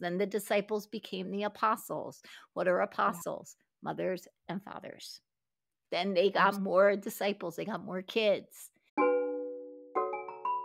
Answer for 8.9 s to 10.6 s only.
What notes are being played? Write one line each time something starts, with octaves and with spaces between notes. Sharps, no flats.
D4 F#4 B4 G#5
F#4 A4 C#5 F#5
G#5
A#5
B5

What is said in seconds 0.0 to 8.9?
Then the disciples became the apostles. What are apostles? Yeah. Mothers and fathers. Then they got more disciples, they got more kids,